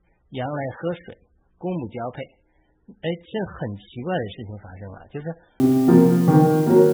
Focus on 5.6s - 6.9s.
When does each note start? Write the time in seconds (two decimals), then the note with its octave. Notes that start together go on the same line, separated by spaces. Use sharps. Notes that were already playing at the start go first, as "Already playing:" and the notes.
Already playing: C3
5.88 F3 A#3
6.28 D#3
6.66 F#3 A#3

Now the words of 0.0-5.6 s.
羊来喝水，公母交配，哎，这很奇怪的事情发生了，就是